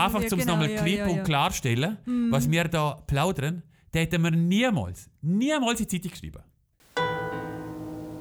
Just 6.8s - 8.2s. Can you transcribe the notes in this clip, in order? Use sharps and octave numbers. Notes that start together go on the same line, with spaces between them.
D#1 A1 B4 G5
B3 C4 D#4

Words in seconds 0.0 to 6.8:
einfach, um es Genau, nochmal ja, klipp ja, ja. und klarstellen, was wir da plaudern, da hätten wir niemals, niemals in die Zeitung geschrieben.